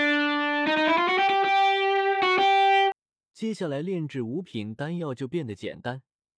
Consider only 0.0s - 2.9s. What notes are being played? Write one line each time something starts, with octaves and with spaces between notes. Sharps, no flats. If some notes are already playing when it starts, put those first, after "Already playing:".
Already playing: D4
D#4
D#4
E4
F4
F#4
G4
G4
G4
F#4
G4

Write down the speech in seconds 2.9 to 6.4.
接下来炼制五品丹药就变得简单。